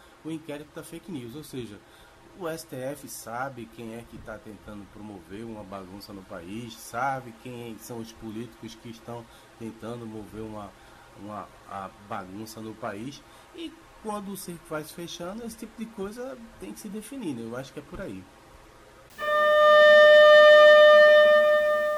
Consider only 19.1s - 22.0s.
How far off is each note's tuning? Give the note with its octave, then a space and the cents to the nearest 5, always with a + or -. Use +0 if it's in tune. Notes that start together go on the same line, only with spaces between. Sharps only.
D5 +45